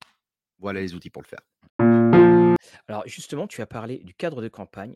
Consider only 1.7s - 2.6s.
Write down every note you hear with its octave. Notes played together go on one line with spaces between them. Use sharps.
A#2
F3